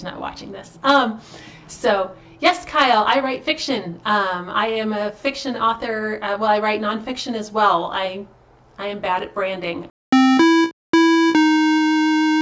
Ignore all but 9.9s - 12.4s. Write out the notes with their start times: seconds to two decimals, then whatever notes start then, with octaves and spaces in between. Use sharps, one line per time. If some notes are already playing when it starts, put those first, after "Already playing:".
10.12 C4
10.39 E4
10.93 E4
11.35 D#4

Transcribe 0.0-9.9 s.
not watching this. Um, so yes, Kyle, I write fiction. Um, I am a fiction author. Uh, well, I write nonfiction as well. I I am bad at branding.